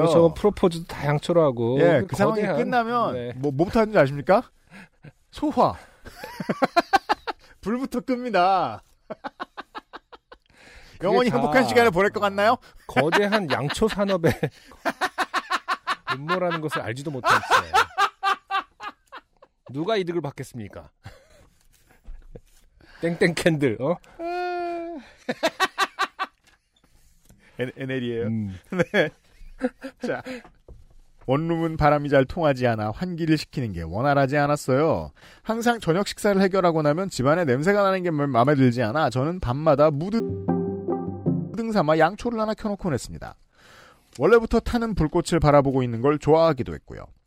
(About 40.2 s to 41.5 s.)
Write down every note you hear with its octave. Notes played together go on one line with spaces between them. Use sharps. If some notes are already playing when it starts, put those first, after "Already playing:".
Already playing: F3 C4 G4
G2
F3 C4 G4
G2
F3 C4 G4
G2
D3 F3 C4